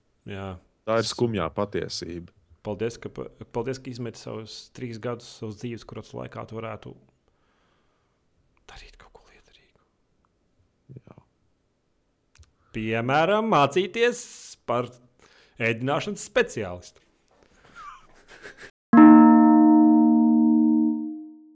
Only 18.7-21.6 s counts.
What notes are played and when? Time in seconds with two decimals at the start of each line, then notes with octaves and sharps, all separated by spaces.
18.93 A#3 D#4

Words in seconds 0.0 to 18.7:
Jā. Tā ir skumjā patiesība. Paldies, ka, pa- paldies, ka izmeti savus trīs gadus savas dzīves, kuras laikā tu varētu darīt kaut ko liederīgu. Jā. Piemēram, mācīties par ēdināšanas speciālistu.